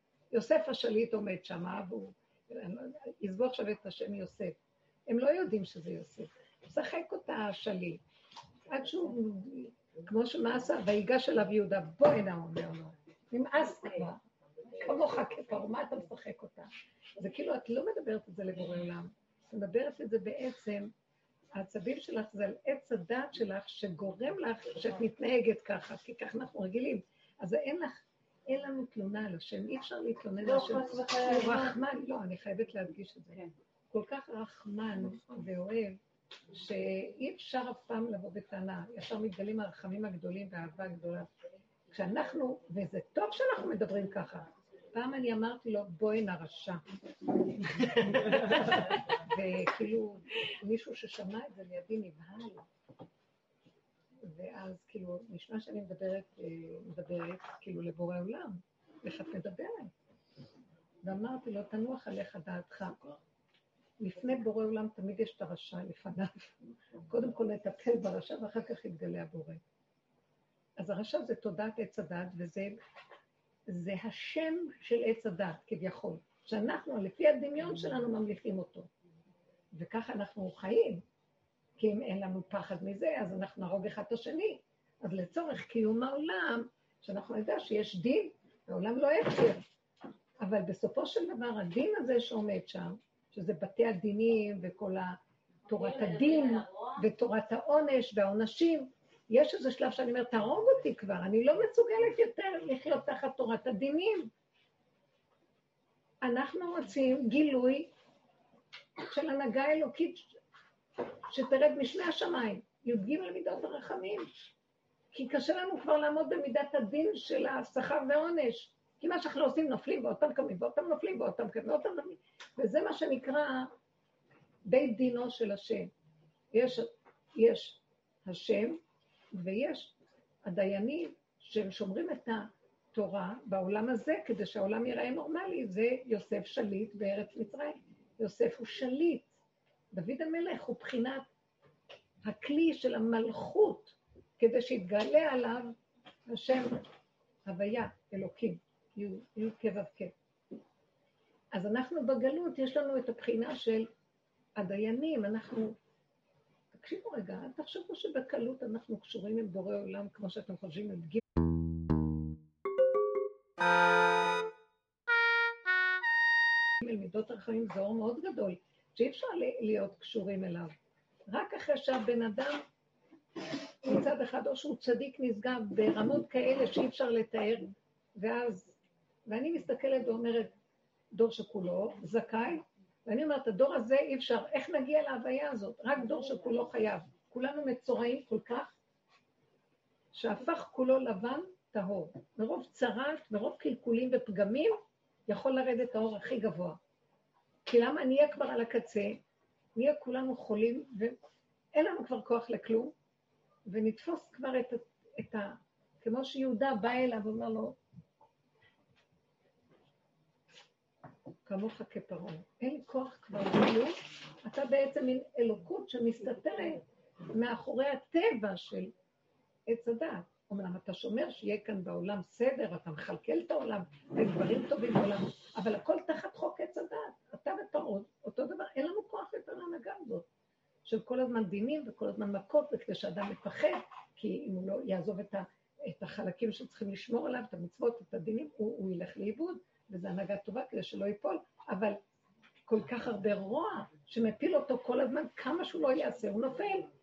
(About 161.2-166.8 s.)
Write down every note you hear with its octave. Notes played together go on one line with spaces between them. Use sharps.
E2
D#2
G4
C5
G#4
G4
F3 A4 B4 A5 A#5 D#6 G6
A#4
F#4
A#5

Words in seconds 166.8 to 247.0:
מידות הרחמים, זה אור מאוד גדול, שאי אפשר להיות קשורים אליו. רק אחרי שהבן אדם מצד אחד, או שהוא צדיק נשגב ברמות כאלה שאי אפשר לתאר, ואז, ואני מסתכלת ואומרת, דור שכולו זכאי, ואני אומרת, הדור הזה אי אפשר, איך נגיע להוויה הזאת? רק דור שכולו חייב. כולנו מצורעים כל כך, שהפך כולו לבן טהור. מרוב צרת, מרוב קלקולים ופגמים, יכול לרדת האור הכי גבוה. כי למה נהיה כבר על הקצה, נהיה כולנו חולים, ואין לנו כבר כוח לכלום, ונתפוס כבר את, את ה... כמו שיהודה בא אליו ואומר לו, כמוך כפרעה, אין לי כוח כבר לכלום, אתה בעצם מין אלוקות שמסתתרת מאחורי הטבע של עץ הדת. אומנם אתה שומר שיהיה כאן בעולם סדר, אתה מכלכל את העולם, ודברים טובים בעולם, אבל הכל תחת חוק עץ הדת. אתה ופרעה, אותו דבר, אין לנו כוח יותר להנהגה הזאת. של כל הזמן דינים וכל הזמן מכות, וכדי שאדם מפחד, כי אם הוא לא יעזוב את, ה, את החלקים שצריכים לשמור עליו, את המצוות, את הדינים, הוא, הוא ילך לאיבוד, וזו הנהגה טובה כדי שלא ייפול, אבל כל כך הרבה רוע שמפיל אותו כל הזמן, כמה שהוא לא יעשה, הוא נופל,